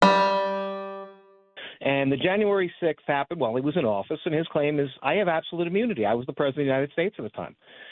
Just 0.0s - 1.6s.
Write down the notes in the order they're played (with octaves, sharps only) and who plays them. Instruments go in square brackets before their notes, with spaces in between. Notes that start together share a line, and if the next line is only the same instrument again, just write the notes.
[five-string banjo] G3